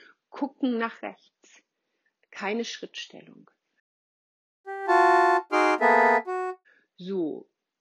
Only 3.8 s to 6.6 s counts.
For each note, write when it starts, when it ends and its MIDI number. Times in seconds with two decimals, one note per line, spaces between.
4.67 4.86 67
4.88 5.37 65
4.88 5.37 66
4.88 5.37 81
5.52 5.74 63
5.52 5.74 66
5.52 5.74 68
5.52 5.74 84
5.52 5.74 86
5.52 5.74 89
5.80 6.17 58
5.80 6.17 59
5.80 6.17 68
5.80 6.17 69
5.80 6.17 76
6.27 6.50 66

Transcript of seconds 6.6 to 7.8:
So,